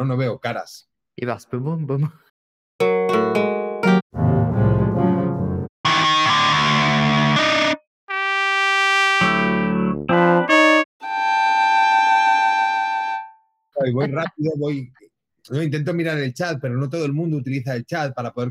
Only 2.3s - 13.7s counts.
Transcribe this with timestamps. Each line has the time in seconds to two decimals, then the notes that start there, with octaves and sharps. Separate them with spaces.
2.80 F#3 A#4
3.09 A2 F#4
3.35 G#3
3.83 D#2 F#3 G4 A#4 F6
4.14 G#1 D#2 A2 C3
4.53 C2 A2 F3 G3 G#3
4.92 F1 C#3 F3 F#3
5.33 F1 F#2
5.85 D#3 E3
6.04 D#3
6.26 A2 D3
6.52 D2
7.36 D4 D#4
8.10 G4
9.21 D2 F#3 A3 E4
10.09 F3 C4 D4 B4
10.49 D#4 C#5 D5
11.07 G5 A5